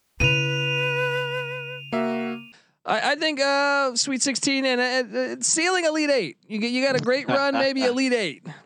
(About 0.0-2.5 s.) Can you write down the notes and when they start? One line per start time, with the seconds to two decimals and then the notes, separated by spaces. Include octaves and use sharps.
0.20 C#3 E4 B4 D#7 F7
1.92 A#3 F#4 E5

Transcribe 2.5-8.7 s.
I, I think uh, Sweet 16 and uh, uh, ceiling Elite Eight. You get you got a great run, maybe Elite Eight.